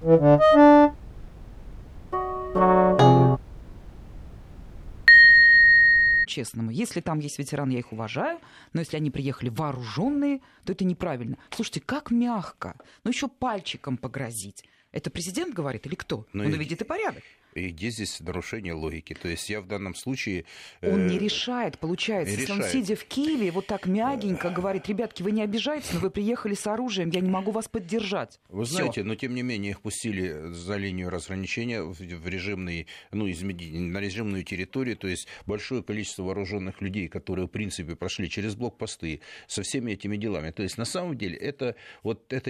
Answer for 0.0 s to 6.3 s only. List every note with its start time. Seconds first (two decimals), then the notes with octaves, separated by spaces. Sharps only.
0.04 E3
0.18 D3
0.40 D#5
0.54 D4
2.12 F#4 D#5
2.55 F#3 A3 D4 F#4
2.99 C3 F3 G#4
5.08 A#6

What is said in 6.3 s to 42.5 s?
честными. Если там есть ветераны, я их уважаю, но если они приехали вооруженные, то это неправильно. Слушайте, как мягко. Ну, еще пальчиком погрозить. Это президент говорит или кто? Но ну, Он и... видит и порядок. И где здесь нарушение логики? То есть я в данном случае... Он не э, решает, получается. Решает. Если он, сидя в Киеве, вот так мягенько говорит, ребятки, вы не обижайтесь, но вы приехали с оружием, я не могу вас поддержать. Вы Всё. знаете, но тем не менее их пустили за линию разграничения в режимный, ну, на режимную территорию, то есть большое количество вооруженных людей, которые, в принципе, прошли через блокпосты со всеми этими делами. То есть на самом деле это, вот это